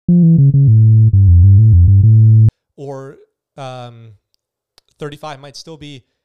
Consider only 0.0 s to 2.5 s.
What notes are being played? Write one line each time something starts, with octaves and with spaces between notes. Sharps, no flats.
F3
E3
C#3
C#3
A2
G2
F2
G2
A2
F2
G2
A2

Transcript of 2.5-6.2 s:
or um, 35 might still be